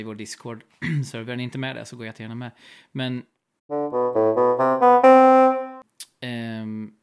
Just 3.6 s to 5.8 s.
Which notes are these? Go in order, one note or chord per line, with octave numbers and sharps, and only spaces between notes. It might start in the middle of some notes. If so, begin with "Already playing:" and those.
D3
B2
A2
B2
C3
B3
C4